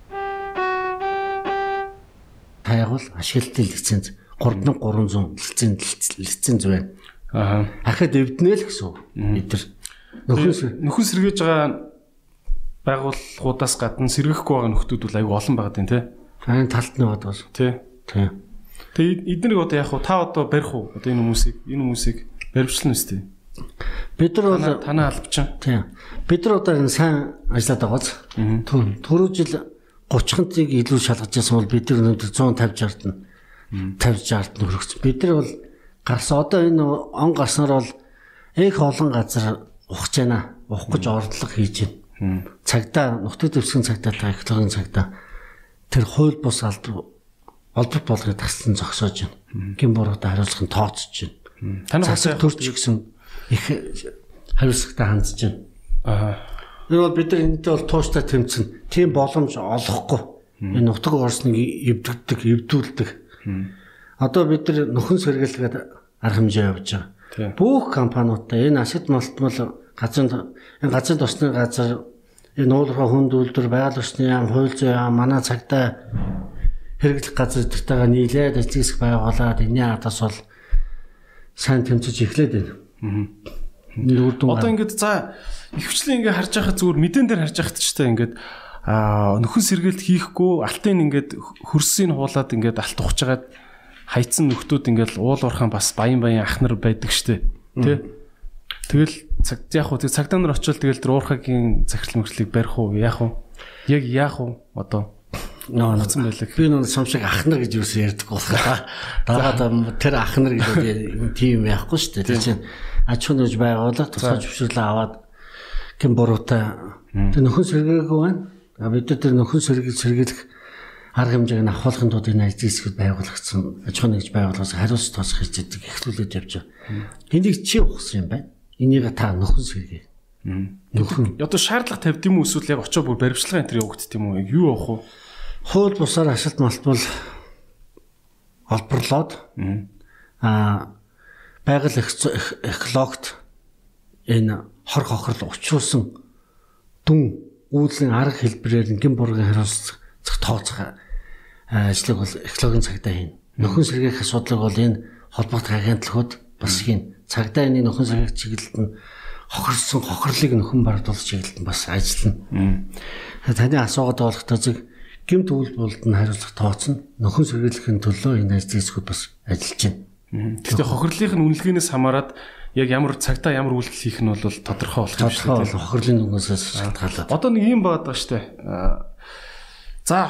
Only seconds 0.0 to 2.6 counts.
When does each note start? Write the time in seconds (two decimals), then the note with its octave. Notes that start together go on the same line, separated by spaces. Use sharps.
0.12 G4
0.55 F#4
1.01 G4
1.44 G4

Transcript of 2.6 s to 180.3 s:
хайгуул ашиглалтын лиценз 3300 лиценз лиценз байна. Аа. Ахад эвднэ л гэсэн. Бид нар нөхөн нөхөн сэргээж байгаа байгууллагуудаас гадна сэргэхгүй байгаа нөхдүүд бол аюу олон байгаа тийм тий. Харин талд нь бод бол. Тий. Тий. Тэгээ эднийг одоо яг хуу та одоо барих уу? Одоо энэ хүмүүсийг энэ хүмүүсийг баримтлна үстэй. Бид нар бол танаа албачин. Тий. Бид нар одоо энэ сайн ажиллаад байгааз. Түрүү жил 30-ыг илүү шалгаж байсан бол бид нар өнөөдөр 150 60-д нь 50 60-д нь хүрэх. Бид нар бол гарсан одоо энэ он гарснаар бол их олон газар ухаж байна. Ухах гэж ордлого хийж байна. Цагдаа нутаг дэвсгэн цагдаа та экологийн цагдаа тэр хууль бус алдар олбор болгыг тассан зогсоож байна. Гин буруудаа хариуцлах нь тооцож байна. Таны хасаг төрж гисэн их хариуцлагатай хандж байна. Аа. Энэ бол бид нар энэтэй бол тууштай тэмцэн. Тийм боломж олохгүй. Энэ нутаг орсныг эвдэгдэг, эвдүүлдэг. Одоо бид нар нөхөн сэргэлгээд арга хэмжээ явуулж байгаа. Бүх компаниудаа энэ ашигт малтмал газрын энэ газрын тосны газар энэ уулуурхай хүнд үйлдвэр байгаль орчны яам, хууль зүйн яам, манай цагтаа хэрэглэх газар эдгтэйгээ нийлээд эцэгсэх байгуулад энэний хадас бол сайн тэмцэж эхлээд байна. Одоо ингээд за ихвчлэн ингээд харж байхад зүгээр мэдэн дээр харж байхад ч та ингээд нөхөн сэргээлт хийхгүй алтын ингээд хөрсийг хуулаад ингээд алт ухчихад хайцсан нөхдүүд ингээд уул уурхаан бас баян баян ахнар байдаг штэ тий. Тэгэл цаг яг хуу цагдаа нар очивол тэгэл тэр уурхагийн захирал мөрчлийг барих уу яах уу яг яах уу одоо нөө нуцсан байлаа. Би нөө сумшиг ахнар гэж юусэн ярьдаг болохоо. Дагаад тэр ахнар гэдэг тийм яахгүй шүү дээ. Тэр чинь аж ахуйн нөөж байгуулах тусгай зөвшөөрлөө аваад кем буруутай тэр нөхөн сэргээгүй байна. А бид тэр нөхөн сэргээл сэргийлэх арга хэмжээг нь авахлахын тулд энэ ажил байгуулагдсан аж ахуйн нэгж байгууллагаас хариуц тосох хэвчээдэг эхлүүлээд явж байгаа. Энийг чи ухсан юм байна. Энийг та нөхөн сэргээ. Нөхөн. Одоо шаардлага тавьд юм уу эсвэл яг очоо бүр баримтлага энэ төр явагдд юм уу? Юу авах вэ? Хууль бусаар ашилт малтбал олборлоод аа байгаль экологт энэ хор хохирол учруулсан дүн үүлэн арга хэлбэрээр ингийн бургын хариуцлах тооцох ажлыг бол экологийн цагдаа хийнэ. Нөхөн сэргээх асуудлыг бол энэ холбоот агентлагууд бас хийнэ. Цагдаа энэ нөхөн сэргээх чиглэлд нь хохирсон хохирлыг нөхөн бардуулах чиглэлд нь бас ажиллана. Таны асуугаад болох төзөг гэмт үйлдэлд нь хариуцлах тооцно. Нөхөн сэргийлэхийн төлөө энэ ажлын хэсгүүд бас ажиллаж байна. Гэхдээ хохирлын үнэлгээнээс хамаарат яг ямар цагтаа ямар үйлдэл хийх нь бол тодорхой болох юм шиг байна. Хохирлын үгнээс шалтгаалаад. Одоо нэг юм баад байгаа штэ. За